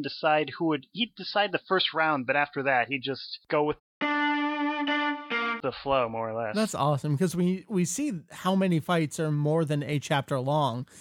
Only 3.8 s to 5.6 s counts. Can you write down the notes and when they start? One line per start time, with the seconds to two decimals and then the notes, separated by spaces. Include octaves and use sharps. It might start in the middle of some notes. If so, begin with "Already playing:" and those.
4.02 D4
4.88 D4
5.31 A#3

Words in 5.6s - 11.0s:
the flow, more or less. That's awesome because we we see how many fights are more than a chapter long.